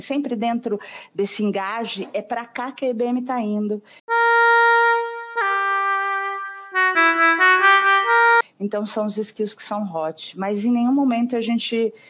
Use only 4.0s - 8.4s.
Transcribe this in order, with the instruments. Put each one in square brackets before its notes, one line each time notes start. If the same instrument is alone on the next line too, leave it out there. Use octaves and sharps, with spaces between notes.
[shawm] A#4
A#4
G4
F#4
E4
E4
F#4
G4
G4
A#4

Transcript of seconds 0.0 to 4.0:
sempre dentro desse engaje, é para cá que a IBM está indo.